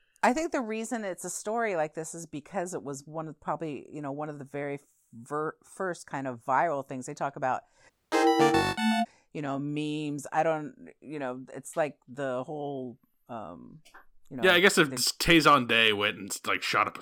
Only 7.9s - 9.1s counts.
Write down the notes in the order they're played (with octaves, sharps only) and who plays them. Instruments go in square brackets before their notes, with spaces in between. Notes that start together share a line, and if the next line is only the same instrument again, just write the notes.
[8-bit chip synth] D#4 G#4 C5 [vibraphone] E4 A#4 G5
[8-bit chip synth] B5
D3 A#3 D5
G1 F#4 A5
[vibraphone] A3 [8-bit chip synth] F#5 A5
[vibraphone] F5